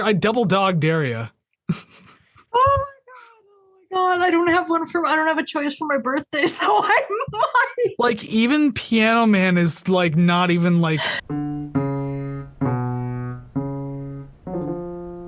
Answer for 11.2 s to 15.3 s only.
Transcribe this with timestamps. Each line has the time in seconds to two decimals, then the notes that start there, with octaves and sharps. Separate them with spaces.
11.30 D3
11.75 C#3
12.61 C#3
12.65 B2
13.55 C#3
14.47 F#3
14.53 F3
14.61 D3
14.67 F3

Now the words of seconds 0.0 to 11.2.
I double dog dare you. Oh my god! Oh God, I don't have one for I don't have a choice for my birthday, so I might. Like even Piano Man is like not even like